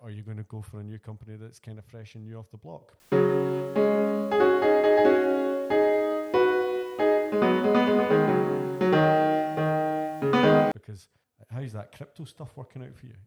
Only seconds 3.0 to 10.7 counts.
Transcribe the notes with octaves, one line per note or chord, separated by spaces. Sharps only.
C#3 F#3
G#3 C#4
G#4
C#4 F#4
D#4 G#4
D#4 G#4
G#4
C#4 F#4
D#4 G#4
F#4 B4
D#4 G#4
G#3
F#3 B3
G#3
B3
G#3
B3
D#3 G#3
C#3 F#3
F#3
D#3
D#3
C#3
B3
D#3 G#3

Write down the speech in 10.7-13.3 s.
Because how's that crypto stuff working out for you?